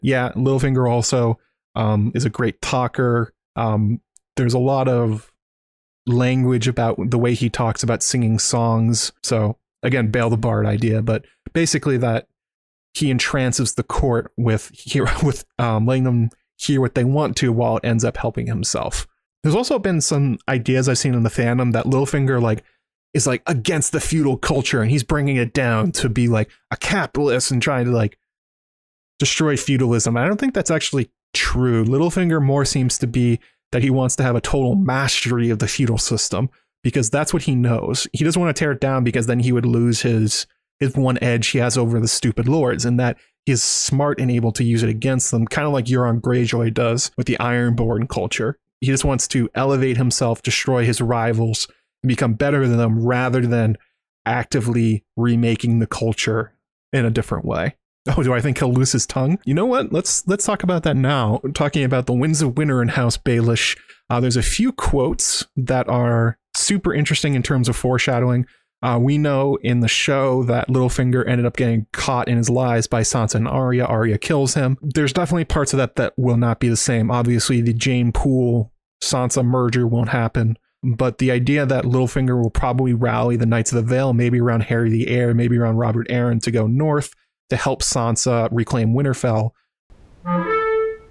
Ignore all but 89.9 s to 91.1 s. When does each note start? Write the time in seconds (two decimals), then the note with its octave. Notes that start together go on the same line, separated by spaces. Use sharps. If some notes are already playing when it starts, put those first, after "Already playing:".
90.25 F3
90.35 E4
90.45 A4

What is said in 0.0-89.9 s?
Yeah, Littlefinger also um, is a great talker. Um, there's a lot of language about the way he talks about singing songs. So again, Bael the Bard idea, but basically that he entrances the court with hear with um, letting them hear what they want to while it ends up helping himself. There's also been some ideas I've seen in the fandom that Littlefinger like is like against the feudal culture and he's bringing it down to be like a capitalist and trying to like destroy feudalism. I don't think that's actually true. Littlefinger more seems to be that he wants to have a total mastery of the feudal system because that's what he knows. He doesn't want to tear it down because then he would lose his his one edge he has over the stupid lords, and that he's smart and able to use it against them, kind of like Euron Greyjoy does with the Ironborn culture. He just wants to elevate himself, destroy his rivals, and become better than them rather than actively remaking the culture in a different way. Oh, do I think he'll lose his tongue? You know what? Let's let's talk about that now. talking about the Winds of Winter in House Baelish. Uh, there's a few quotes that are super interesting in terms of foreshadowing. Uh, we know in the show that Littlefinger ended up getting caught in his lies by Sansa and Arya. Arya kills him. There's definitely parts of that that will not be the same. Obviously, the Jeyne Poole Sansa merger won't happen. But the idea that Littlefinger will probably rally the Knights of the Vale, maybe around Harry the Heir, maybe around Robert Arryn to go north, to help Sansa reclaim Winterfell